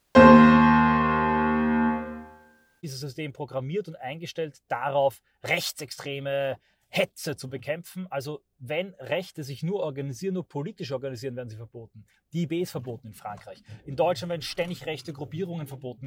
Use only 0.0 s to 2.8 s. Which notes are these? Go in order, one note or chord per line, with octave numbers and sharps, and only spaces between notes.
D#2 C5